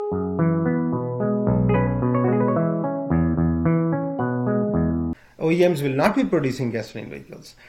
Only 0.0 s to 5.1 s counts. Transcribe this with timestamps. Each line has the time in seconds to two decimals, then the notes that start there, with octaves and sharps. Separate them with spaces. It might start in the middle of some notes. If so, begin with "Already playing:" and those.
Already playing: G#4
0.12 F#2
0.39 E3
0.66 B3
0.93 B2
1.20 G#3
1.47 B1
1.69 G#4
1.74 C#4 B4
2.02 B2
2.15 C#5
2.24 F#4
2.28 G#3 G#4
2.40 B4
2.48 C#5
2.56 E3 E5
2.84 C#4
3.10 E2
3.37 E2
3.65 E3
3.92 C#4
4.19 B2 F#5
4.47 G#3
4.74 E2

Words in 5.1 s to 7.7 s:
OEMs will not be producing gasoline vehicles.